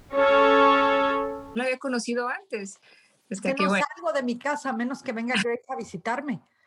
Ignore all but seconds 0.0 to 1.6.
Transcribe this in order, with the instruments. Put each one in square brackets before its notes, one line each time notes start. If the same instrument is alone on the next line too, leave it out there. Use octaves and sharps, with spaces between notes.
[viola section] C#4 A4 C#5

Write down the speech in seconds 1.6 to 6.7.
la había conocido antes. Es que, no salgo de mi casa a menos que venga Greg a visitarme.